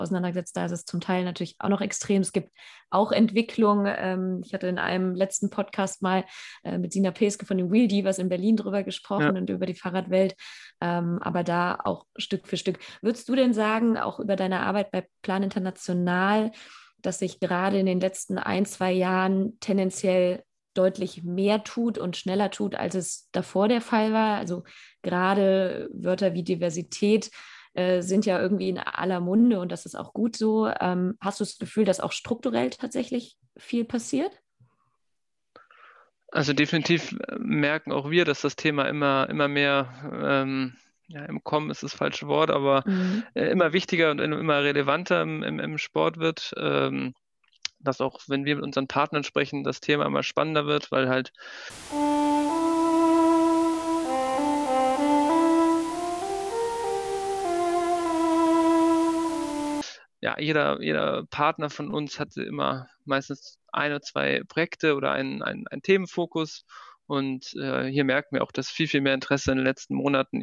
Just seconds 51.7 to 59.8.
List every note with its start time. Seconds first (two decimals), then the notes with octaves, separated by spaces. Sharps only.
51.92 D4
52.53 E4
53.76 E4
54.07 C4
54.38 D4
54.68 C4
54.99 D4
55.30 E4
55.91 F4
56.22 G4
56.53 A#4
56.84 G4
57.44 F4
58.06 E4
59.29 D4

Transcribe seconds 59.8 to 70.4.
ja jeder, jeder Partner von uns hatte immer meistens ein oder zwei Projekte oder einen, einen, einen Themenfokus und äh, hier merken wir auch, dass viel, viel mehr Interesse in den letzten Monaten